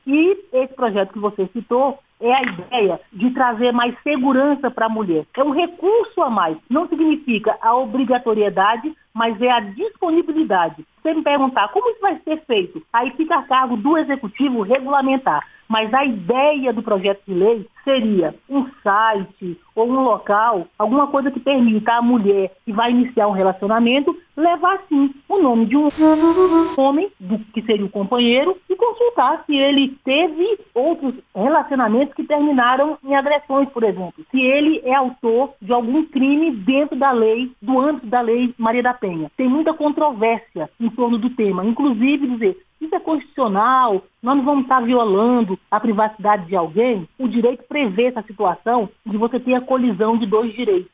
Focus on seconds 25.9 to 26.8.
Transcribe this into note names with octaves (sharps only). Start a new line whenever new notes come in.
D#4
E4
F#4
E4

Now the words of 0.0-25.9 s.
E esse projeto que você citou é a ideia de trazer mais segurança para a mulher. É um recurso a mais. Não significa a obrigatoriedade, mas é a disponibilidade. Você me perguntar como isso vai ser feito, aí fica a cargo do executivo regulamentar. Mas a ideia do projeto de lei seria um site ou um local, alguma coisa que permita a mulher que vai iniciar um relacionamento levar sim o nome de um